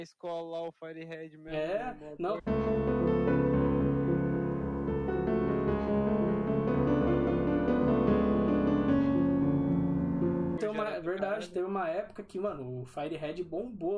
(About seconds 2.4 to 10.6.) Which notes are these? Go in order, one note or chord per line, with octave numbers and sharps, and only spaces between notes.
C#2 A3
A3
C#2
B3
F3
A4
C#3 B4
C#2
C#2
F3
C#3
C#2
C#2 A4
F#4
F3
A3
C#3
G#3
C#2 G#3
G#3
C#2
A3
F3
G#3
C#3 A3
B3
C#2
D4
C#2
F4
F3 F4
D4
C#3
B3
C#2
A3
C#2 G#3
F3
D4
C#3
D4
F#1 C#4
F3
D3
F2
F#1
F3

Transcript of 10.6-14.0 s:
tem uma. Verdade, teve uma época que, mano, o Fire Red bombou